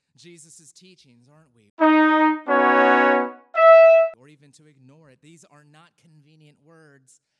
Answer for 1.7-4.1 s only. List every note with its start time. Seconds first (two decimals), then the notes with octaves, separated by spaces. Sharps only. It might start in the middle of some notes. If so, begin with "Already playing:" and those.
1.81 D#4
2.48 B3 C#4 D#4 F#4 C#5
3.56 E5